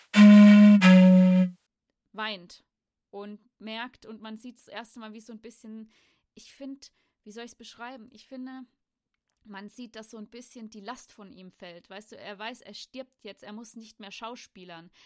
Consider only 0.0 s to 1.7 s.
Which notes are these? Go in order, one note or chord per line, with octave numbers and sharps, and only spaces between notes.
G#3
F#3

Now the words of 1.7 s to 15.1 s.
weint und merkt und man sieht das erste Mal, wie so ein bisschen, ich finde, wie soll ich es beschreiben? Ich finde, man sieht, dass so ein bisschen die Last von ihm fällt. Weißt du, er weiß, er stirbt jetzt, er muss nicht mehr schauspielern.